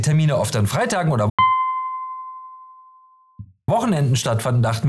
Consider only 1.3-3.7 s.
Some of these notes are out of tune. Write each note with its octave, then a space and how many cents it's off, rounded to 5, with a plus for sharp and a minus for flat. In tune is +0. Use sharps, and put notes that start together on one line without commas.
C6 -20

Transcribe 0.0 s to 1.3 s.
Termine oft an Freitagen oder